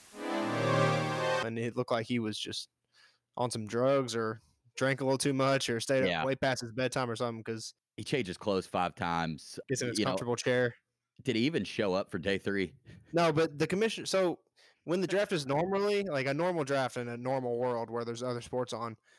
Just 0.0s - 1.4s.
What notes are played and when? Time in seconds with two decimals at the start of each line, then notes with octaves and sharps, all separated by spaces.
0.12 G#3 B3 C4 D4 E4 D5
0.40 A#2 D#3 G4 C5 C#5 D6
1.05 F#4 C5 D#5 A5 G6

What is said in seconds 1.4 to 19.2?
And it looked like he was just on some drugs or drank a little too much or stayed Yeah. up way past his bedtime or something because He changed his clothes five times. gets in his You know, comfortable chair. did he even show up for day three? No, but the commission. So when the draft is normally like a normal draft in a normal world where there's other sports on,